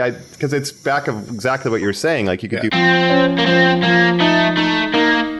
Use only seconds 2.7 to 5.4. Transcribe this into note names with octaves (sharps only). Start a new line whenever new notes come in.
F3 C4
C#4
A#3
F3 C4
F3 A#3
A3 D#4
A3 D#4
A#3 D#4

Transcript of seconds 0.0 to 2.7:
ahead. Because it's back of exactly what you're saying. Like you could Yeah.